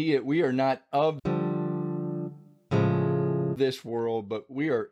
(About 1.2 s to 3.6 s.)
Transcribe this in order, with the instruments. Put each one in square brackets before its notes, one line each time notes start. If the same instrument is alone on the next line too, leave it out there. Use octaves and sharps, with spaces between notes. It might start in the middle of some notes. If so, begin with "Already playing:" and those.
[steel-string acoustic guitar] D3 F3 G3
A2 C#3 F3 G#3